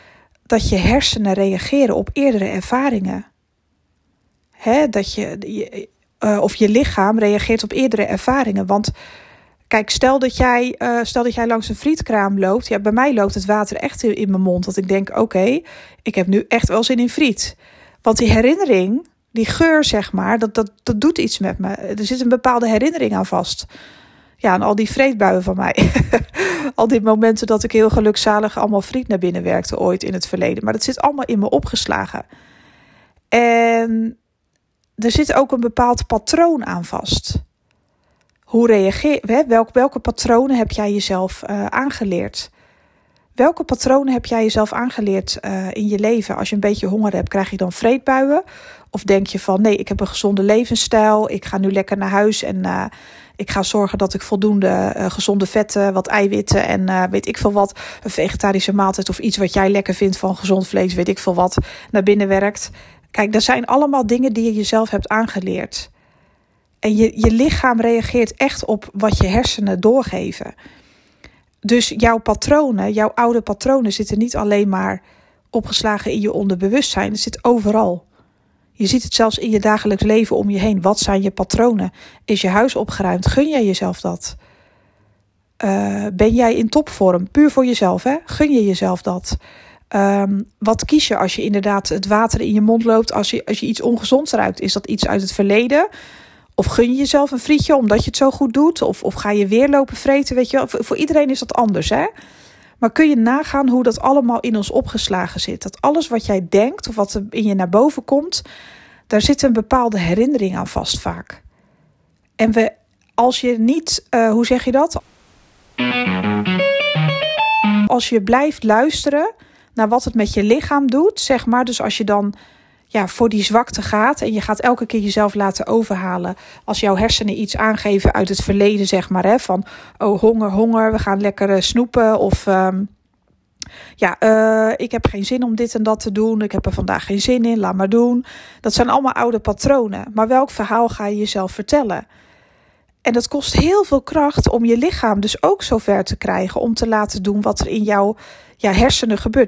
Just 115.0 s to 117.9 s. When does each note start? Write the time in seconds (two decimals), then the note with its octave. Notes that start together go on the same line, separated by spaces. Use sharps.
115.80 B2
115.91 B3
116.06 F#2
116.24 G#2
116.47 F#3
116.59 C#5
116.80 D5
116.95 D#3
117.08 C#5
117.22 D#5
117.39 A5
117.64 G#3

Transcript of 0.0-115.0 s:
dat je hersenen reageren op eerdere ervaringen. Hè, dat je, uh, of je lichaam reageert op eerdere ervaringen. Want Kijk, stel dat, jij, uh, stel dat jij langs een frietkraam loopt. Ja, bij mij loopt het water echt in mijn mond. Dat ik denk, oké, ik heb nu echt wel zin in friet. Want die herinnering, die geur zeg maar, dat, dat, dat doet iets met me. Er zit een bepaalde herinnering aan vast. Ja, en al die vreedbuien van mij. al die momenten dat ik heel gelukzalig allemaal friet naar binnen werkte ooit in het verleden. Maar dat zit allemaal in me opgeslagen. En er zit ook een bepaald patroon aan vast. Hoe reageer, hè, welke, patronen heb jij jezelf uh, aangeleerd? Welke patronen heb jij jezelf aangeleerd uh, in je leven? Als je een beetje honger hebt, krijg je dan vreedbuien? Of denk je van nee, ik heb een gezonde levensstijl, ik ga nu lekker naar huis en uh, ik ga zorgen dat ik voldoende gezonde vetten, wat eiwitten en weet ik veel wat, een vegetarische maaltijd of iets wat jij lekker vindt van gezond vlees, weet ik veel wat, naar binnen werkt. Kijk, dat zijn allemaal dingen die je jezelf hebt aangeleerd. En je, je lichaam reageert echt op wat je hersenen doorgeven. Dus jouw patronen, jouw oude patronen zitten niet alleen maar opgeslagen in je onderbewustzijn. Het zit overal. Je ziet het zelfs in je dagelijks leven om je heen. Wat zijn je patronen? Is je huis opgeruimd? Gun jij jezelf dat? Uh, ben jij in topvorm? Puur voor jezelf, hè? Gun je jezelf dat? Um, wat kies je als je inderdaad het water in je mond loopt? Als je, als je iets ongezonds ruikt, is dat iets uit het verleden? Of gun je jezelf een frietje omdat je het zo goed doet? Of, of ga je weer lopen vreten? Weet je wel? Voor iedereen is dat anders, hè? Maar kun je nagaan hoe dat allemaal in ons opgeslagen zit? Dat alles wat jij denkt of wat in je naar boven komt, daar zit een bepaalde herinnering aan vast vaak. En we, als je niet, uh, hoe zeg je dat?